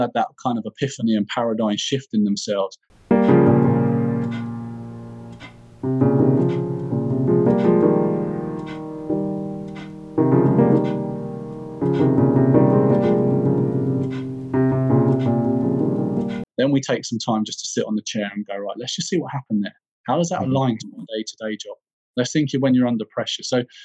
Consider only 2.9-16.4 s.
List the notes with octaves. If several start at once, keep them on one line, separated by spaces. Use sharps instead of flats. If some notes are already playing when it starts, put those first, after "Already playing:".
G3 A#3
C#3 F3
A#2 C#3
A#2
C3
A#2 C#3
C3 D#3
C#3 F3
A#2 C#3
C3
F3 G#3
G3 A#3
F3 G#3
D#3 G3
D#3 G3
C3 D#3
C#3 F3
F3 G#3
G3 A#3
D#3 G3
C#3 F3
C3 D#3
A#2 C#3
C3
D#3 G3
G#3 C4
G3 A#3
F3 G#3
C3
C#3 F3
C#3 F3
A#2 C#3
C3
C3
C3
C3
C3
A#2 C#3
C3
A#2
C3
C#3 F3
D#3 G3
D#3 G3
G3 A#3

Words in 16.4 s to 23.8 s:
then we take some time just to sit on the chair and go, right, let's just see what happened there. How does that mm-hmm. align to my day to day job? Let's think when you're under pressure. So